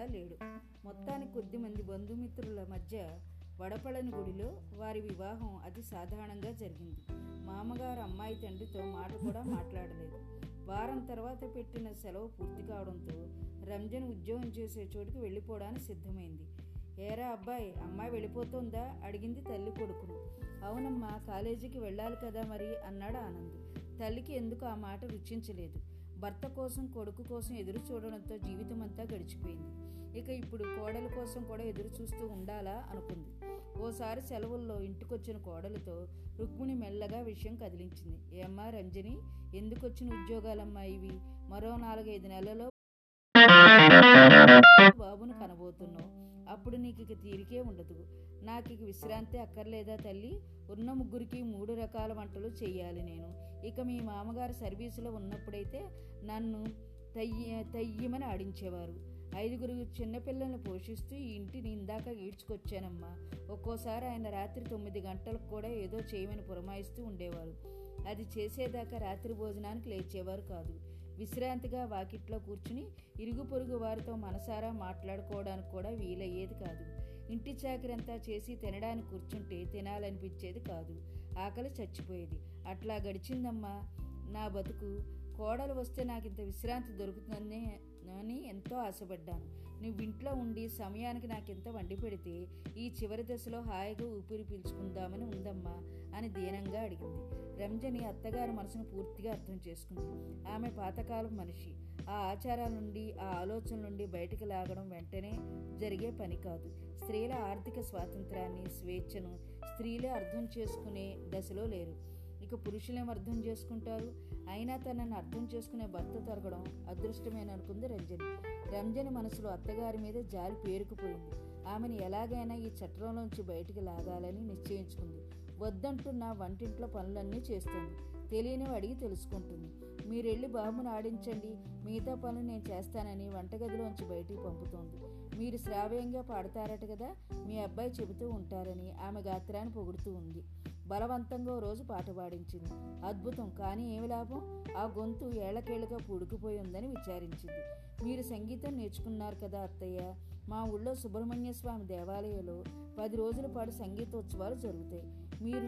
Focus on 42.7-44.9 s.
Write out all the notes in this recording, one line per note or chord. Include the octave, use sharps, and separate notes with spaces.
A#3
F3
A3
D#3
F2
B3
C3
D2
B2
F5
G3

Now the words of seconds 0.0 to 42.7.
లేడు. మొత్తానికి కొద్దిమంది బంధుమిత్రుల మధ్య వడపళని గుడిలో వారి వివాహం అతి సాధారణంగా జరిగింది. మామగారు అమ్మాయి తండ్రితో మాట కూడా మాట్లాడలేదు. వారం తర్వాత పెట్టిన సెలవు పూర్తి కావడంతో రంజన్ ఉద్యోగం చేసే చోటుకి వెళ్ళిపోవడానికి సిద్ధమైంది. ఏరా అబ్బాయి అమ్మాయి వెళ్ళిపోతుందా? అడిగింది తల్లి కొడుకును. అవునమ్మా కాలేజీకి వెళ్ళాలి కదా మరి అన్నాడు ఆనంద్. తల్లికి ఎందుకు ఆ మాట రుచించలేదు. భర్త కోసం కొడుకు కోసం ఎదురు చూడడంతో జీవితం అంతా గడిచిపోయింది. ఇక ఇప్పుడు కోడల కోసం కూడా ఎదురు చూస్తూ ఉండాలా అనుకుంది. ఓసారి సెలవుల్లో ఇంటికొచ్చిన కోడలతో రుక్మిణి మెల్లగా విషయం కదిలించింది. ఏమ్మా రంజని ఎందుకొచ్చిన ఉద్యోగాలమ్మా ఇవి? మరో నాలుగైదు నెలల్లో